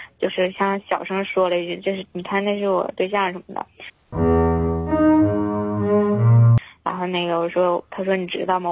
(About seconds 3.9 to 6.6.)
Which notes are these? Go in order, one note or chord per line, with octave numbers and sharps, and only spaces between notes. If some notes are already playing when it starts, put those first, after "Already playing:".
E2
D#4
G#2
G#3
A#2